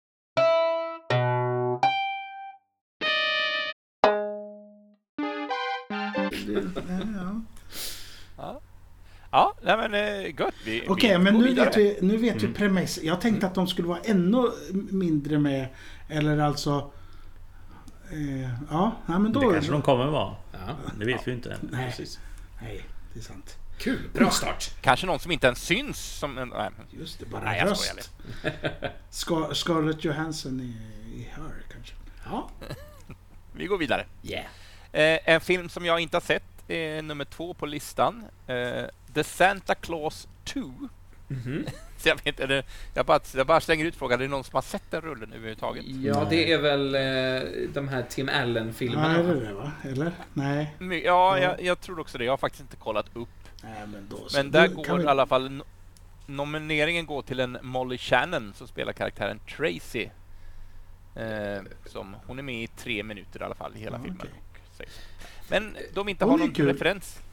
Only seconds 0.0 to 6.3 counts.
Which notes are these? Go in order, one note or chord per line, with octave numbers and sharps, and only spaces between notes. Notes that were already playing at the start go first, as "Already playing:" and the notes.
E4
B2
G5
D5 D#5
G#3
D4 G#4
B4 G5 C6
G#3 G5 A5 F6
G3 D4 C5 A5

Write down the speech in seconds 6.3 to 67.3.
det nej, ja. Ja, ja nej men eh, gött. Vi, Okej, vi men nu vidare. vet vi, nu vet vi Mm. premiss. Jag tänkte att de skulle vara ännu mindre med. Eller alltså... Eh, ja, nej, men då... Det kanske de kommer vara. Ja, Det vet vi inte än. Nej, precis. nej, det är sant. Kul, bra start. Kanske någon som inte ens syns som en... Nej, Just det, bara nej jag röst. Scar- Scarlett Johansson i, i Her kanske. Ja. Vi går vidare. Yeah. Eh, en film som jag inte har sett är nummer två på listan. Eh, The Santa Claus 2. Mhm. Så jag, vet, eller, jag, bara, jag bara slänger ut frågan, är det någon som har sett den rullen överhuvudtaget? Ja, det är väl eh, de här Tim Ja, Allen-filmerna. är det det va? Eller? Nej. My- Ja, Ja. jag, jag tror också det. Jag har faktiskt inte kollat upp. Nej, men då. Men där går vi- i alla fall... no- Nomineringen går till en Molly Shannon som spelar karaktären Tracy. Eh, som, hon är med i tre minuter i alla fall i hela Ja, filmen. så. Men de inte Hon har någon kul. referens.